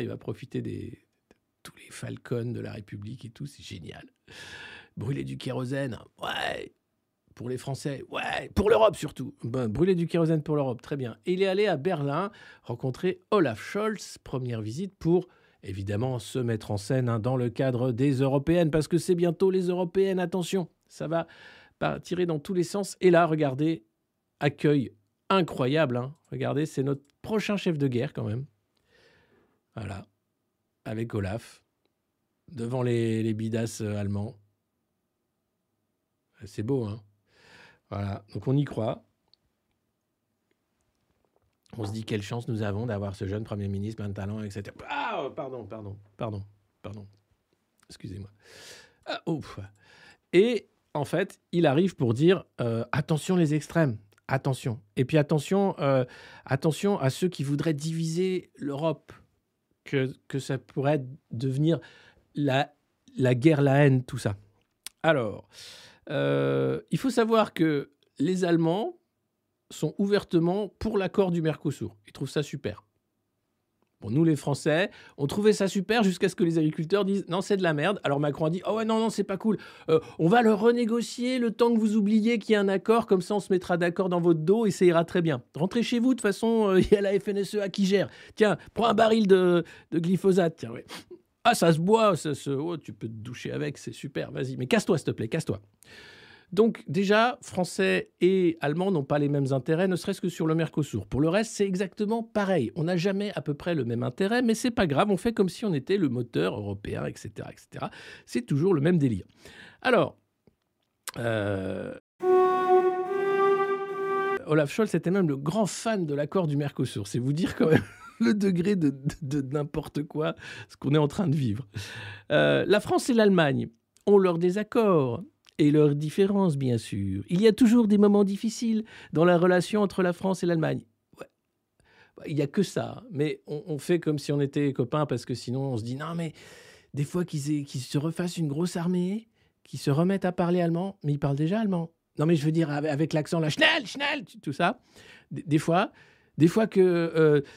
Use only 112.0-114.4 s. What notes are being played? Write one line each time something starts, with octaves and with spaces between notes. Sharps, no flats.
F#4
G4
G4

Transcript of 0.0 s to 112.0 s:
il va profiter des, de tous les Falcons de la République et tout, c'est génial. Brûler du kérosène, ouais, pour les Français, ouais, pour l'Europe surtout. Ben, brûler du kérosène pour l'Europe, très bien. il est allé à Berlin rencontrer Olaf Scholz, première visite pour évidemment se mettre en scène hein, dans le cadre des européennes, parce que c'est bientôt les européennes, attention, ça va tirer dans tous les sens. Et là, regardez, accueil incroyable, hein. regardez, c'est notre prochain chef de guerre quand même. Voilà, avec Olaf, devant les, les bidas euh, allemands. C'est beau, hein voilà, donc on y croit. On se dit quelle chance nous avons d'avoir ce jeune Premier ministre, plein de talent, etc. Ah, pardon, pardon, pardon, pardon. Excusez-moi. Ah. Et en fait, il arrive pour dire euh, attention les extrêmes, attention. Et puis attention, euh, attention à ceux qui voudraient diviser l'Europe, que, ça pourrait devenir la, la guerre, la haine, tout ça. Alors, euh, il faut savoir que les Allemands sont ouvertement pour l'accord du Mercosur. Ils trouvent ça super. Nous, les Français, on trouvait ça super jusqu'à ce que les agriculteurs disent non, c'est de la merde. Alors Macron a dit oh ouais, non, non, c'est pas cool. Euh, on va le renégocier le temps que vous oubliez qu'il y a un accord. Comme ça, on se mettra d'accord dans votre dos et ça ira très bien. Rentrez chez vous, de toute façon, euh, il y a la FNSEA qui gère. Tiens, prends un baril de, glyphosate. Tiens, ouais. Ah, ça se boit, ça se... Oh, tu peux te doucher avec, c'est super, vas-y. Mais casse-toi, s'il te plaît, casse-toi. Donc déjà, Français et Allemands n'ont pas les mêmes intérêts, ne serait-ce que sur le Mercosur. Pour le reste, c'est exactement pareil. On n'a jamais à peu près le même intérêt, mais c'est pas grave, on fait comme si on était le moteur européen, etc. etc. C'est toujours le même délire. Alors, euh,